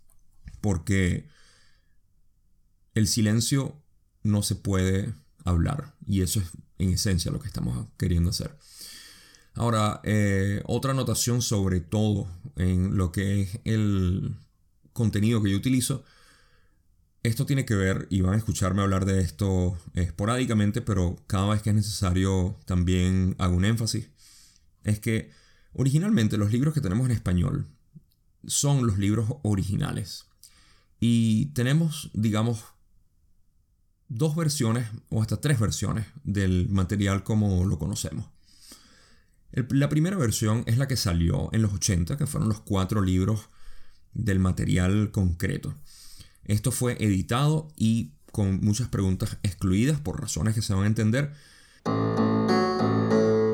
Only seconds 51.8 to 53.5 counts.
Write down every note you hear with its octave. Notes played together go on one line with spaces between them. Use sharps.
A1
A1
F#3
A1
A2